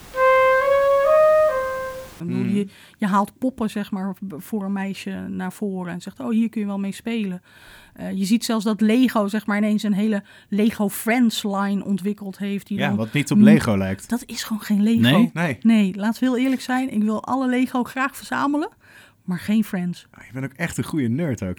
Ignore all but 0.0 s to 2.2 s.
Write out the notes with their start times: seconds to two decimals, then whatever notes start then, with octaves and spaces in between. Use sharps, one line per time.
0.16 C5
0.61 C#5
1.05 D#5
1.49 C5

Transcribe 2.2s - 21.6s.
Ik bedoel, Mm. je, je haalt poppen zeg maar voor een meisje naar voren en zegt, oh hier kun je wel mee spelen. Eh, je ziet zelfs dat Lego zeg maar ineens een hele Lego Friends line ontwikkeld heeft. Die Ja, dan, wat niet op Lego lijkt. Dat is gewoon geen Lego. Nee? Nee, Nee, laten we heel eerlijk zijn. Ik wil alle Lego graag verzamelen, maar geen Friends. je bent ook echt een goede nerd ook.